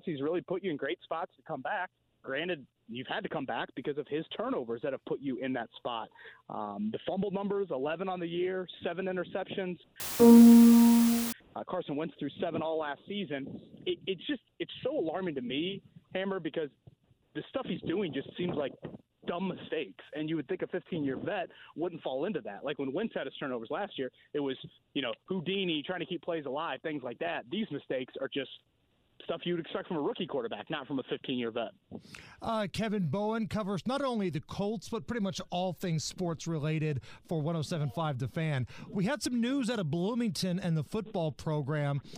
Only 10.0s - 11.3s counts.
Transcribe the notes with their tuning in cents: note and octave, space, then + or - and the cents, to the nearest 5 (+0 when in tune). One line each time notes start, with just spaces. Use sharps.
A#3 +5